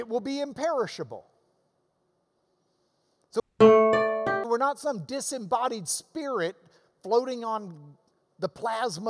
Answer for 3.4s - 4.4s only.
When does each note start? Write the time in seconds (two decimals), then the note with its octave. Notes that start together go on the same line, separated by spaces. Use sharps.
3.60 A3
3.93 D5
4.26 G4